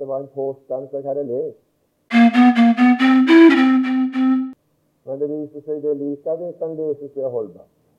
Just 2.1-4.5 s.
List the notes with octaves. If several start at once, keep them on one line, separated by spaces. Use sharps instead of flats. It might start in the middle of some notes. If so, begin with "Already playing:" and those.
A#3
B3
A#3
B3
C4
E4
C#4
C4
C4
C4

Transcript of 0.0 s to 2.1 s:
Det var en påstand som jeg hadde lest.